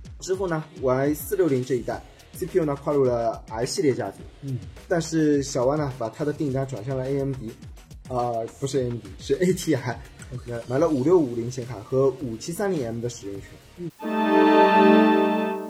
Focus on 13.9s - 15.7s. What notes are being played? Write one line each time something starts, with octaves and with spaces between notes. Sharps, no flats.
G3 A3 D#4 A5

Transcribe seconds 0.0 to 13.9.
之后呢，Y 四六零这一代 CPU 呢跨入了 I 系列家族。嗯，但是小 Y 呢把他的订单转向了 AMD，啊、不是 AMD 是 ATI，买了五六五零显卡和五七三零 M 的使用权。